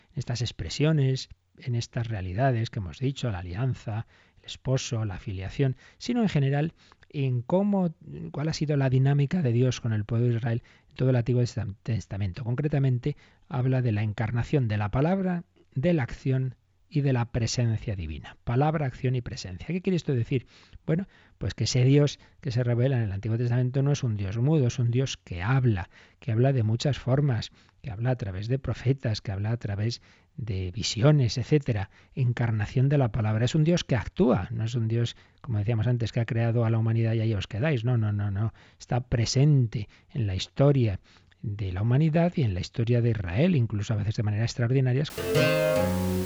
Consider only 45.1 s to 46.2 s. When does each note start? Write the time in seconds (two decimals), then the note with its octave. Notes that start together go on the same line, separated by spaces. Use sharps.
45.18 F2 A3
45.35 D#3 C4
45.76 F#2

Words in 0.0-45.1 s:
estas expresiones, en estas realidades que hemos dicho, la alianza, el esposo, la afiliación, sino en general en cómo, cuál ha sido la dinámica de Dios con el pueblo de Israel en todo el Antiguo Testamento. Concretamente, habla de la encarnación de la palabra, de la acción y de la presencia divina. Palabra, acción y presencia. ¿Qué quiere esto decir? Bueno, pues que ese Dios que se revela en el Antiguo Testamento no es un Dios mudo, es un Dios que habla, que habla de muchas formas, que habla a través de profetas, que habla a través de visiones, etcétera. Encarnación de la palabra. Es un Dios que actúa, no es un Dios, como decíamos antes, que ha creado a la humanidad y ahí os quedáis. No, no, no, no. Está presente en la historia de la humanidad y en la historia de Israel, incluso a veces de manera extraordinarias,